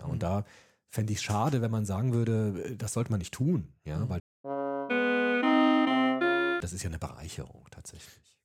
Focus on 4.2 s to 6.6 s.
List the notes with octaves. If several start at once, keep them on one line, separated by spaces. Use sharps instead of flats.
C#3
G#3 B3
C4 D#4
C3 C4
C#3 F4